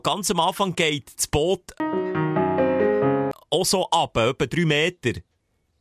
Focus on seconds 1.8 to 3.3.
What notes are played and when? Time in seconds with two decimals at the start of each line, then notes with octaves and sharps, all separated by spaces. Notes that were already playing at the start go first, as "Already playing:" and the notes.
Already playing: D#4
1.93 F#3
2.15 D#3
2.36 F#2
2.58 C4
2.80 G#3
3.02 C#3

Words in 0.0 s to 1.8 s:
Ganz am Anfang geht das Boot